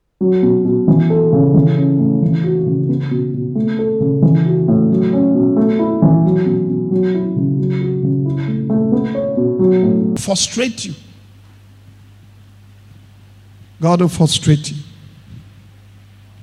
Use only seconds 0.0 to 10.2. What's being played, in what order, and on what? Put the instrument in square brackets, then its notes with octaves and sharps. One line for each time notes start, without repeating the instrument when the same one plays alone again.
[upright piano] F#3
B2
B2
E3
A4
C#3
E3
C#4
A2
E3
F#4
C#3
B3
B2
B2
A3
A4
C#3
E3
F#4
A2
F#3
C#4
B2
A3
E4
E3
F#3
B2
B2
F#3
E4
C#3
F#3
F#4
C#3
E4
A3
A3
B3
C#5
B2
F#3
A2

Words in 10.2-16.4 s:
frustrate you. God will frustrate you.